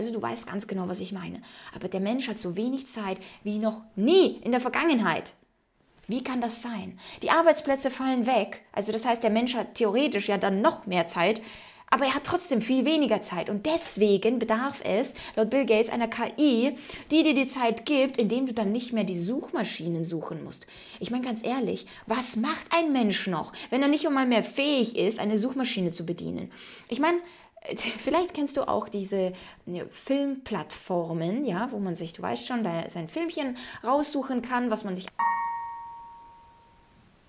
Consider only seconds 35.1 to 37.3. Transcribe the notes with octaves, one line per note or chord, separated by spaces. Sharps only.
A#5 C#6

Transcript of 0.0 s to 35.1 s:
Also du weißt ganz genau, was ich meine. Aber der Mensch hat so wenig Zeit wie noch nie in der Vergangenheit. Wie kann das sein? Die Arbeitsplätze fallen weg. Also das heißt, der Mensch hat theoretisch ja dann noch mehr Zeit, aber er hat trotzdem viel weniger Zeit und deswegen bedarf es, laut Bill Gates, einer KI, die dir die Zeit gibt, indem du dann nicht mehr die Suchmaschinen suchen musst. Ich meine ganz ehrlich, was macht ein Mensch noch, wenn er nicht einmal mehr fähig ist, eine Suchmaschine zu bedienen? Ich meine, Vielleicht kennst du auch diese Filmplattformen, ja, wo man sich, du weißt schon, sein Filmchen raussuchen kann, was man sich